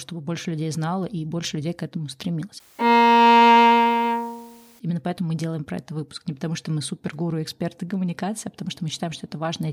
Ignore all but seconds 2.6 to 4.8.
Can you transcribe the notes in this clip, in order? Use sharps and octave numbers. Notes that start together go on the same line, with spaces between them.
A#3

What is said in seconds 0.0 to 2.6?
чтобы больше людей знало и больше людей к этому стремилось.